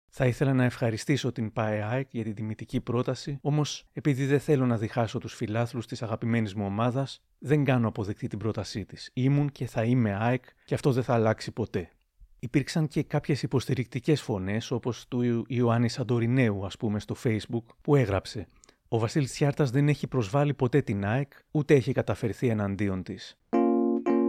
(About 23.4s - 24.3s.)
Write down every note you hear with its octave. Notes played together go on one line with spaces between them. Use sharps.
A#3 C#4 F4
A#3 C#4 F4